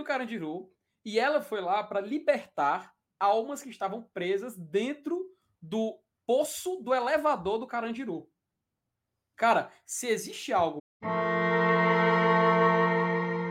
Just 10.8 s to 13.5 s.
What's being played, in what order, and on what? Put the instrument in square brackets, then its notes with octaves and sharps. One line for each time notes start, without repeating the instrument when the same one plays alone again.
[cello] F3 A#4 [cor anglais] A3